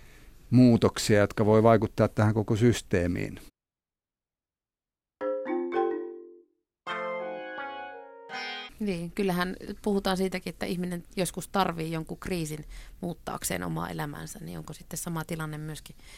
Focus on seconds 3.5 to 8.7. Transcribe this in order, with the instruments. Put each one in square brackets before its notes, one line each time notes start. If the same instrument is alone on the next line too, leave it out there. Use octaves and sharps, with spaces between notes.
[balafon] D4 G#4 C5
C4 D#4 F4 G5
F4 G4 A4 C#5 G5 C6
D#4
[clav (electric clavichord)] F3 A3 [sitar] C5 [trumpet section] C6
[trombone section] C4 D#4 F#4 [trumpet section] F#5 G#5
[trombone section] E2 [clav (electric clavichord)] C#4
[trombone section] A#4
[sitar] G#3 B3 [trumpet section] G#4 F#5 G5